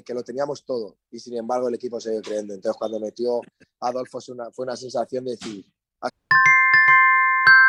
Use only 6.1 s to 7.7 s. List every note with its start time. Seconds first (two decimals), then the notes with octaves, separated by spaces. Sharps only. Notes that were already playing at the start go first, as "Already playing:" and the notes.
6.31 C6 G6 A6
6.46 C7
6.74 A6
6.88 C6 G6 C7
7.46 C6 E6 G6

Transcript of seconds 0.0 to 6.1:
que lo teníamos todo y sin embargo el equipo se creyendo. Entonces cuando metió Adolfo fue una, fue una sensación de decir, ha,